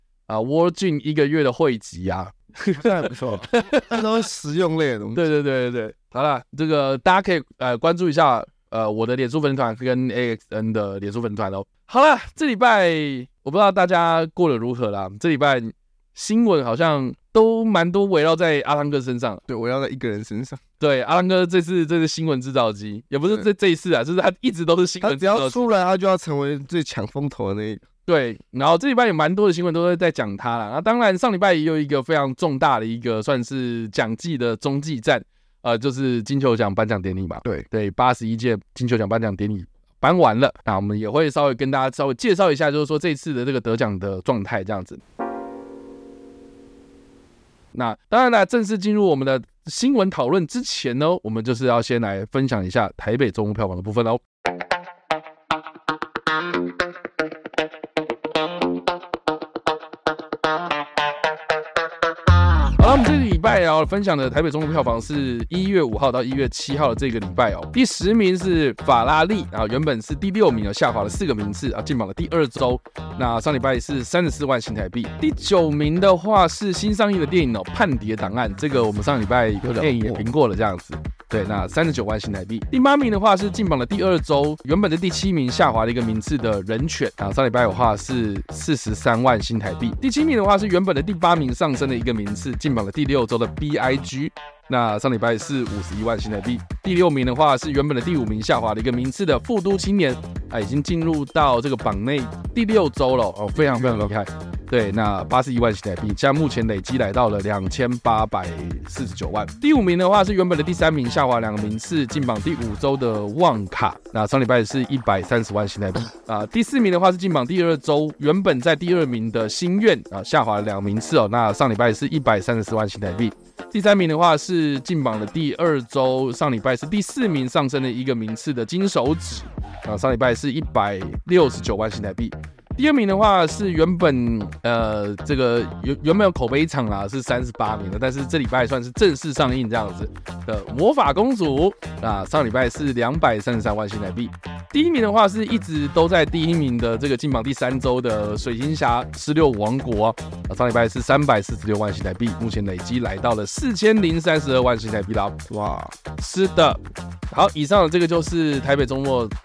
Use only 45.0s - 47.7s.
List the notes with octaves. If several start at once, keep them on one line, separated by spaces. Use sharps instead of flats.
A#3 C#4 F4 G4 A#4 B4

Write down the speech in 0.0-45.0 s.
啊 w o r g i n 一个月的汇集啊，这还不错，那都是实用类的东西。对对对对对，好了，这个大家可以呃关注一下呃我的脸书粉团跟 AXN 的脸书粉团哦。好了，这礼拜我不知道大家过得如何啦，这礼拜新闻好像。都蛮多围绕在阿汤哥身上，对，围绕在一个人身上。对，阿汤哥这次这是新闻制造机，也不是这这一次啊，就是他一直都是新闻，只要出来他就要成为最抢风头的那一个。对，然后这礼拜有蛮多的新闻都是在讲他了。那当然上礼拜也有一个非常重大的一个算是奖季的中继战，呃，就是金球奖颁奖典礼嘛。对对，八十一届金球奖颁奖典礼。颁完了，那我们也会稍微跟大家稍微介绍一下，就是说这次的这个得奖的状态这样子。